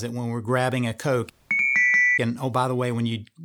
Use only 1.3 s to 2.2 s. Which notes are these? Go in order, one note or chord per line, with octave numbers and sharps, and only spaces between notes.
C#7
D7
B6
B6